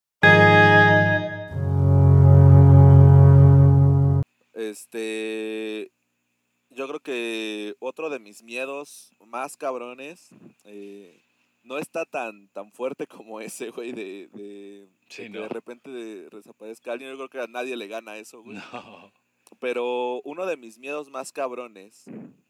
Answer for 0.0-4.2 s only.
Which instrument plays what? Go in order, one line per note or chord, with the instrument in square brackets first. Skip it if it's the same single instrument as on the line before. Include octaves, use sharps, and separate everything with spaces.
[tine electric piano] G#2 D#3 F3 [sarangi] D#4 [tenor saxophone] G#4 [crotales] G#6
[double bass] F#2 C#3